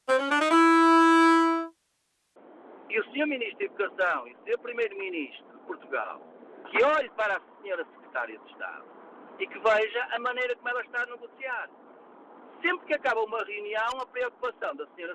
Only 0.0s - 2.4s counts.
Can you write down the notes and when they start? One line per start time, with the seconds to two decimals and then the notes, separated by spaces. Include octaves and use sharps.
0.09 C4
0.19 C#4
0.30 D4
0.40 D#4
0.50 E4